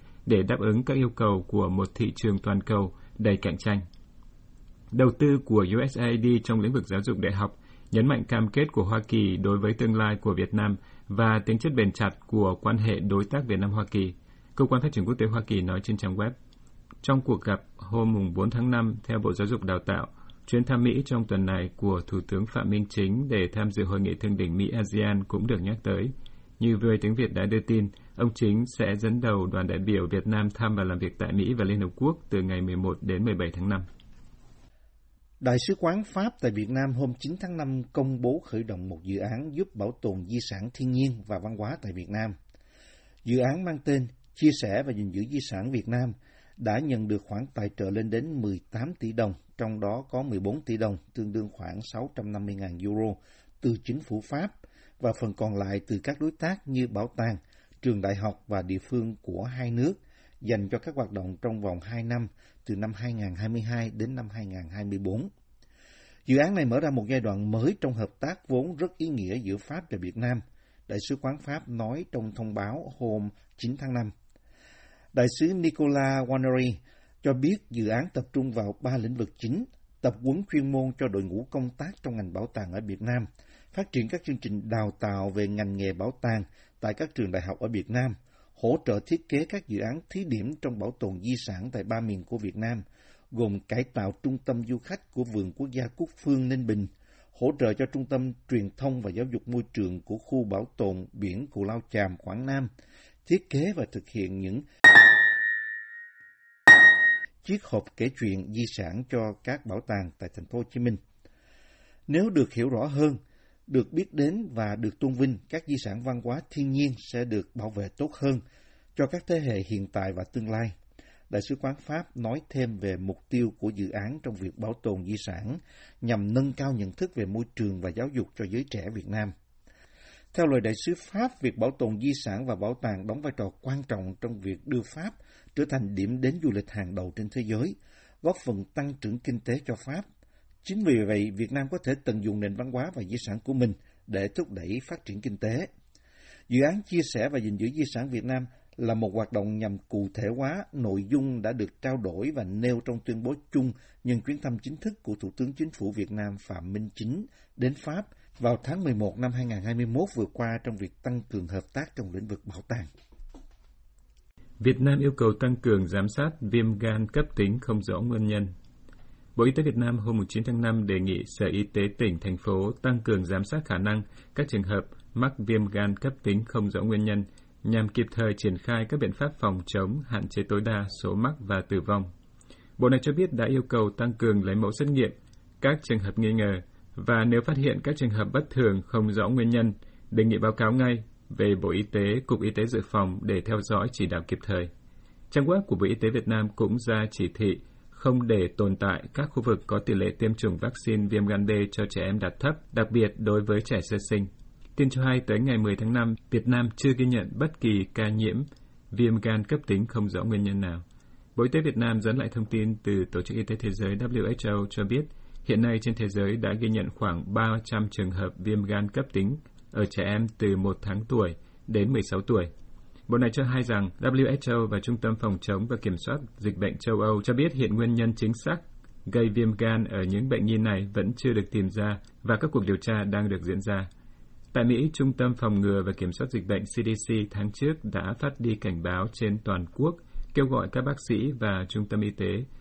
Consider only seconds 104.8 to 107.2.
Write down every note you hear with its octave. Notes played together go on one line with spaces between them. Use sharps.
A#6
A6
A#6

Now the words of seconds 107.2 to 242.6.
chiếc hộp kể chuyện di sản cho các bảo tàng tại thành phố Hồ Chí Minh. Nếu được hiểu rõ hơn, được biết đến và được tôn vinh, các di sản văn hóa thiên nhiên sẽ được bảo vệ tốt hơn cho các thế hệ hiện tại và tương lai. Đại sứ quán Pháp nói thêm về mục tiêu của dự án trong việc bảo tồn di sản nhằm nâng cao nhận thức về môi trường và giáo dục cho giới trẻ Việt Nam. Theo lời đại sứ Pháp, việc bảo tồn di sản và bảo tàng đóng vai trò quan trọng trong việc đưa Pháp trở thành điểm đến du lịch hàng đầu trên thế giới, góp phần tăng trưởng kinh tế cho Pháp. Chính vì vậy, Việt Nam có thể tận dụng nền văn hóa và di sản của mình để thúc đẩy phát triển kinh tế. Dự án chia sẻ và gìn giữ di sản Việt Nam là một hoạt động nhằm cụ thể hóa nội dung đã được trao đổi và nêu trong tuyên bố chung nhân chuyến thăm chính thức của Thủ tướng Chính phủ Việt Nam Phạm Minh Chính đến Pháp vào tháng 11 năm 2021 vừa qua trong việc tăng cường hợp tác trong lĩnh vực bảo tàng. Việt Nam yêu cầu tăng cường giám sát viêm gan cấp tính không rõ nguyên nhân. Bộ Y tế Việt Nam hôm 9 tháng 5 đề nghị Sở Y tế tỉnh, thành phố tăng cường giám sát khả năng các trường hợp mắc viêm gan cấp tính không rõ nguyên nhân nhằm kịp thời triển khai các biện pháp phòng chống, hạn chế tối đa số mắc và tử vong. Bộ này cho biết đã yêu cầu tăng cường lấy mẫu xét nghiệm các trường hợp nghi ngờ và nếu phát hiện các trường hợp bất thường không rõ nguyên nhân, đề nghị báo cáo ngay về Bộ Y tế, Cục Y tế Dự phòng để theo dõi chỉ đạo kịp thời. Trang web của Bộ Y tế Việt Nam cũng ra chỉ thị không để tồn tại các khu vực có tỷ lệ tiêm chủng vaccine viêm gan B cho trẻ em đạt thấp, đặc biệt đối với trẻ sơ sinh. Tin cho hay tới ngày 10 tháng 5, Việt Nam chưa ghi nhận bất kỳ ca nhiễm viêm gan cấp tính không rõ nguyên nhân nào. Bộ Y tế Việt Nam dẫn lại thông tin từ Tổ chức Y tế Thế giới WHO cho biết hiện nay trên thế giới đã ghi nhận khoảng 300 trường hợp viêm gan cấp tính ở trẻ em từ 1 tháng tuổi đến 16 tuổi. Bộ này cho hay rằng WHO và Trung tâm Phòng chống và Kiểm soát Dịch bệnh châu Âu cho biết hiện nguyên nhân chính xác gây viêm gan ở những bệnh nhi này vẫn chưa được tìm ra và các cuộc điều tra đang được diễn ra. Tại Mỹ, Trung tâm Phòng ngừa và Kiểm soát Dịch bệnh CDC tháng trước đã phát đi cảnh báo trên toàn quốc, kêu gọi các bác sĩ và trung tâm y tế